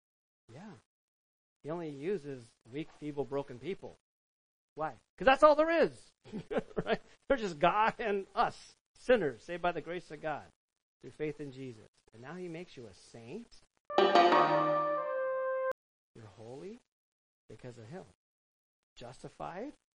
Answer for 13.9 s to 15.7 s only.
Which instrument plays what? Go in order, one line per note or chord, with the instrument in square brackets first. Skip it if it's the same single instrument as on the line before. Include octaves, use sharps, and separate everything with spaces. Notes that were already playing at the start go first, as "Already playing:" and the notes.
Already playing: [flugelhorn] D5
[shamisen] G3
F3
D#3
[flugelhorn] C5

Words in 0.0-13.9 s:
Yeah. He only uses weak, feeble, broken people. Why? Because that's all there is. right? They're just God and us, sinners, saved by the grace of God through faith in Jesus. And now He makes you a saint.